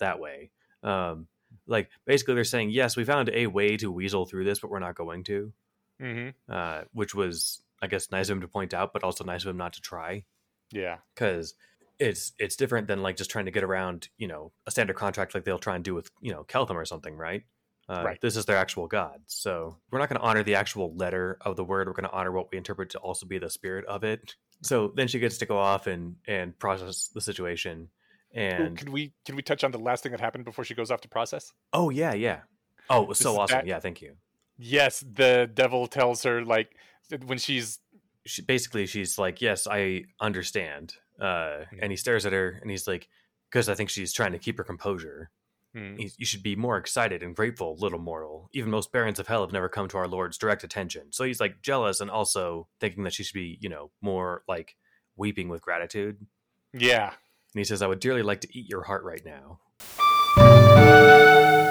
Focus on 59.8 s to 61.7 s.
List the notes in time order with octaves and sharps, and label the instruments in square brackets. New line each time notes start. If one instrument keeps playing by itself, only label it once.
[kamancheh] D6
[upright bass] G#2 B2 [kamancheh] D5
[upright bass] D#3 [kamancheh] A4 F#5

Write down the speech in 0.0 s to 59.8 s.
that way. Um, like basically they're saying yes we found a way to weasel through this but we're not going to hmm uh, which was I guess nice of him to point out, but also nice of him not to try Yeah. because it's it's different than like just trying to get around you know a standard contract like they'll try and do with you know Keltham or something, right? Uh, Right. This is their actual god, so we're not going to honor the actual letter of the word. We're going to honor what we interpret to also be the spirit of it. So then she gets to go off and and process the situation. Ooh, can we can we touch on the last thing that happened before she goes off to process? oh yeah, yeah. Oh, it was so awesome. that- Yeah, thank you. Yes, the devil tells her like when she's she basically she's like, "Yes, I understand." Uh, and he stares at her, and he's like, "Because I think she's trying to keep her composure." Mm. You you should be more excited and grateful, little mortal. Even most barons of hell have never come to our lord's direct attention. So he's like jealous and also thinking that she should be, you know, more like weeping with gratitude. Yeah. And he says, I would dearly like to eat your heart right now.